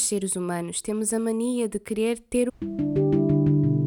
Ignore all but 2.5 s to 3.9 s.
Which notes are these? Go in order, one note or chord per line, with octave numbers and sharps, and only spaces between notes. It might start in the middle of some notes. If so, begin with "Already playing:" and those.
G3 E4
D3 D4
D3 G4
G3 E4
D3
D3
B2